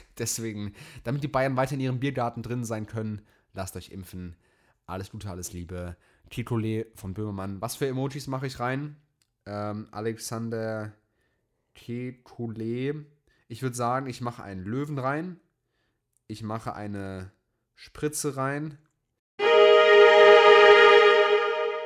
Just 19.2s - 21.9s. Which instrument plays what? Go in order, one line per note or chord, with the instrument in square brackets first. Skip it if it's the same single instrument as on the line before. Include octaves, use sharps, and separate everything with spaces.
[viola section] G#4 A#4 D#5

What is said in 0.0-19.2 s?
deswegen, damit die Bayern weiter in ihrem Biergarten drin sein können, lasst euch impfen. Alles Gute, alles Liebe. Titole von Böhmermann. Was für Emojis mache ich rein? Ähm, Alexander Titole. Ich würde sagen, ich mache einen Löwen rein. Ich mache eine Spritze rein.